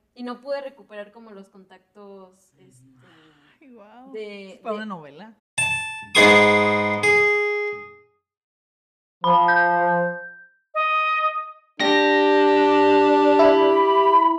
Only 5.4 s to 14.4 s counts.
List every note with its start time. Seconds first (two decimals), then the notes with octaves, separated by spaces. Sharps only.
5.58 A5
6.15 G#2 B3 G#4 C6 C#6 D#6
7.03 G#4
9.24 F3 B5
9.48 G6
10.74 D#5
11.80 D4 G4 A#6
13.39 E4 B5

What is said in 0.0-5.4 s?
Y no pude recuperar como los contactos. Este, Ay, wow. De- es para de- una novela.